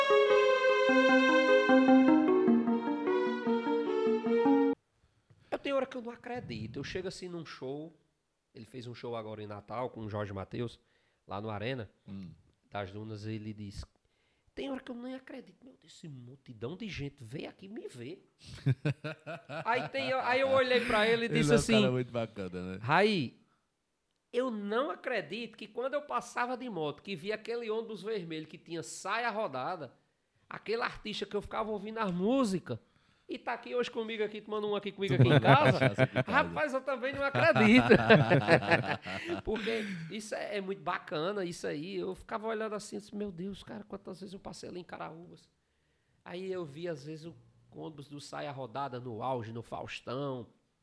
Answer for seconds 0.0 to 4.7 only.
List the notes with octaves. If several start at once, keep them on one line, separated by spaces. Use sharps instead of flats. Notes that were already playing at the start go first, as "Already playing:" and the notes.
Already playing: C#5 D5
G#4
G#4 C5
B4
G#4
C4
C4
D#4
G#4
C4
C4
D#4
F#4 A4
A#3
A#3 A#4
D4
F#4 B4
A#3
A#3 A#4
D4
F#4 A4
A#3
A#3 A#4
C#4